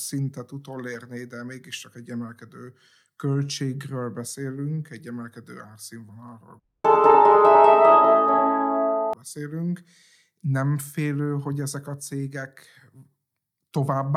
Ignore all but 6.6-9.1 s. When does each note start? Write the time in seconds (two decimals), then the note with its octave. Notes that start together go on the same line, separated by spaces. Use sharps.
6.84 G#3 A4
7.04 D#4 A4
7.25 G#3
7.45 D#4 E5
7.64 A3 E5
7.85 C#4 E4 D#5
8.04 A3
8.25 C#4 E4